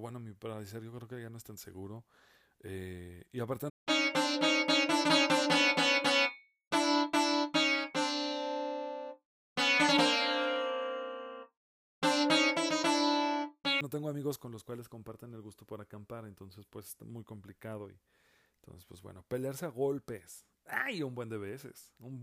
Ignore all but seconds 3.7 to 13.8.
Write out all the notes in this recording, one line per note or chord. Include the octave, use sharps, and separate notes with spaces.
C#4 D#4
C4 D4
C#4 D#4
C#4 D#4
D4 E4
D4
C#4 D#4
C4 D4
B3 C#4
B3 C#4
B3 C#4
D4 E4
D4 E4
C#4 D#4
C4 D4
B3 C#4
D4
C#4
A#3 C4
C4 D4
C#4 D#4
E4
D#4
D4 E4
C#4